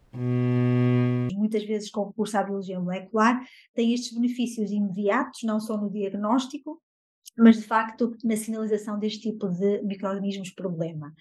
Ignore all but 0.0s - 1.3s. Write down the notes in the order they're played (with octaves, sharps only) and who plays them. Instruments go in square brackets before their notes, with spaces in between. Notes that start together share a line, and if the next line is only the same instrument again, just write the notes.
[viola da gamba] B2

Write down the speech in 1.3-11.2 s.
muitas vezes com recurso à biologia molecular, tem estes benefícios imediatos, não só no diagnóstico, mas de facto na sinalização deste tipo de micro-organismos problema.